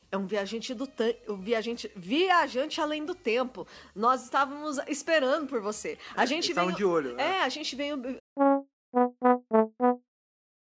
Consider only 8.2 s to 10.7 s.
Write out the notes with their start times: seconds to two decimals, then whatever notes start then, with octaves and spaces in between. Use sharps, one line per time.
8.38 C#4
8.95 B3
9.24 B3
9.52 A3
9.81 B3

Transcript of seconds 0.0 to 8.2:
é um viajante do um viajante viajante além do tempo. Nós estávamos esperando por você. A gente eles estavam veio de olho, né? É, a gente vem ob-